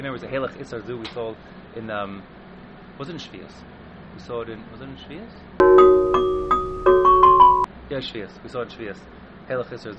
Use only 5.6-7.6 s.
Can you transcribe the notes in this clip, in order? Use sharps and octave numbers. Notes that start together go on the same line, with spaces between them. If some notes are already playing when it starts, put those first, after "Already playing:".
Already playing: D#4 F#4 A#4 C#5
D#6
D6
D#6
F#4 A4 C#5 D6
C#6
C6
B5